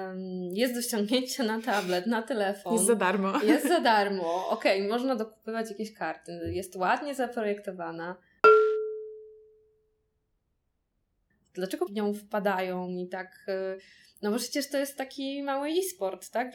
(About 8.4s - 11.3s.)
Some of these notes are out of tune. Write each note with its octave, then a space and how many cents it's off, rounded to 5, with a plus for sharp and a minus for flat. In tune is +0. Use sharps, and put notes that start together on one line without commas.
A4 -30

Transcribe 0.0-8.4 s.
jest do ściągnięcia na tablet, na telefon. Jest za darmo. Jest za darmo. Okej, okay, można dokupywać jakieś karty. Jest ładnie zaprojektowana.